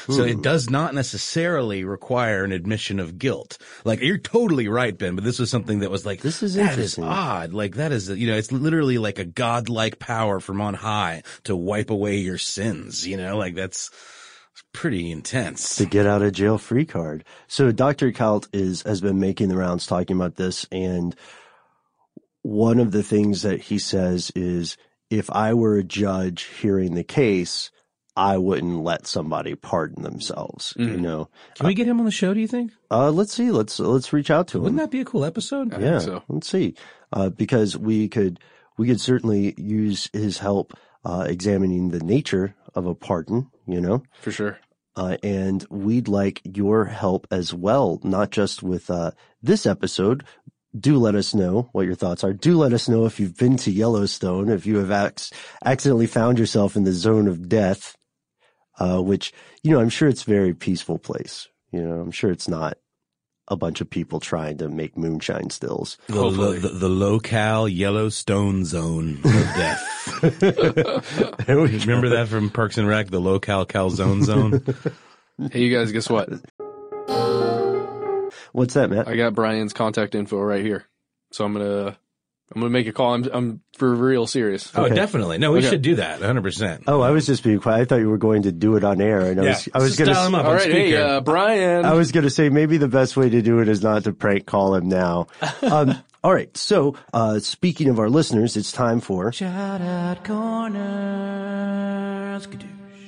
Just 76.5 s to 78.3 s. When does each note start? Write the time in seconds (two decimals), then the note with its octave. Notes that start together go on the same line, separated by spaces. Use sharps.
76.60 G#4
76.92 G#4
77.08 A#2 F3 G#3 C4 G#4
77.25 G4
77.41 F4
77.58 G4
77.74 G#4
78.02 G#4
78.06 G4